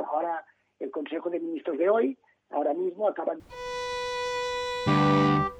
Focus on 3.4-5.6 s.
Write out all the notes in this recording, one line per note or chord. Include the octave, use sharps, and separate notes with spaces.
B4
D2 G2 G4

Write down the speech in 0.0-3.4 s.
ahora el Consejo de Ministros de hoy, ahora mismo acaban